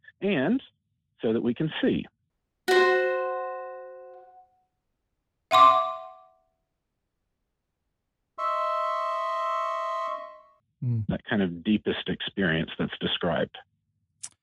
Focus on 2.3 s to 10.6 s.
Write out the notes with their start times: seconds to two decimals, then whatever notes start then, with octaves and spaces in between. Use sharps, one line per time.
2.68 F#4 C5
5.51 E5 F#5 C6 D6
8.38 D#5 E5 C6 C#6 E6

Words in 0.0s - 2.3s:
and so that we can see